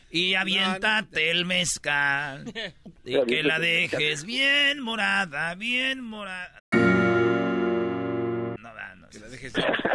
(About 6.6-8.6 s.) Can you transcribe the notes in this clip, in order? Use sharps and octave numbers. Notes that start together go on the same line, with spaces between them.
F#2 A#2 F6 A#6 C#7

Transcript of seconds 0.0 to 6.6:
Y aviéntate el mezcal. Y que la dejes bien morada, bien morada.